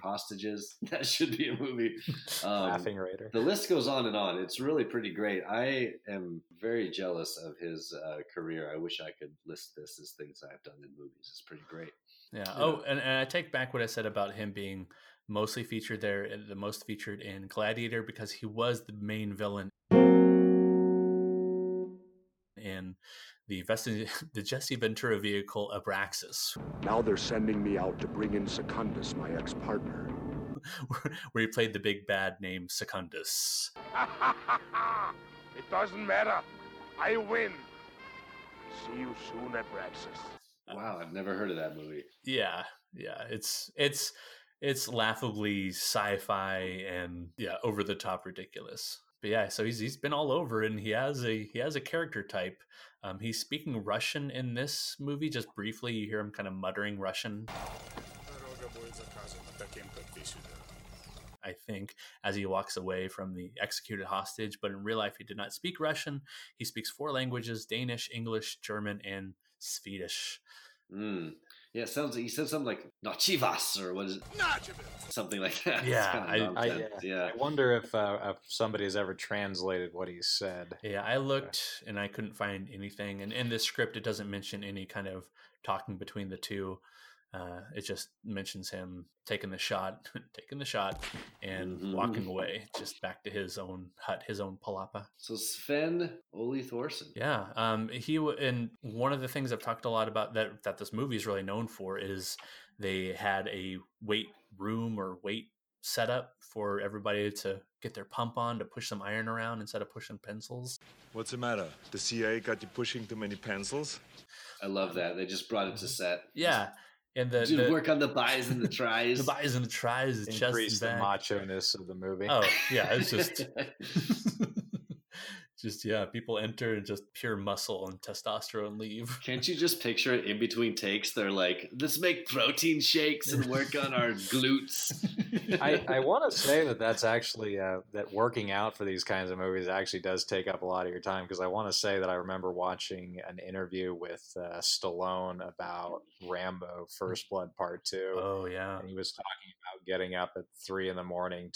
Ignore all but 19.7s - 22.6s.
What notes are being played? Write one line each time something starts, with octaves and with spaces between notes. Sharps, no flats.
F#3 A#3 C4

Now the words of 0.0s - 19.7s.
hostages. That should be a movie. Um, Laughing Raider. the list goes on and on. It's really pretty great. I am very jealous of his uh, career. I wish I could list this as things I've done in movies. It's pretty great. Yeah. Oh, and, and I take back what I said about him being mostly featured there, uh, the most featured in Gladiator, because he was the main villain